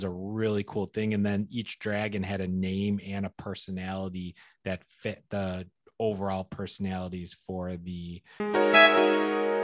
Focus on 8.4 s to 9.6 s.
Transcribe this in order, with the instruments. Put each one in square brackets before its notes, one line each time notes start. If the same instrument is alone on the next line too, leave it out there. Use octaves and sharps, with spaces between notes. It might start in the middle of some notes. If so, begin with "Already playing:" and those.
Already playing: [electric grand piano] G#3
D#4 F#4 A#4 C#5
[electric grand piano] G#3 [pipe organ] E5 G#5
[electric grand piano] D#4 F#4 A#4 C#5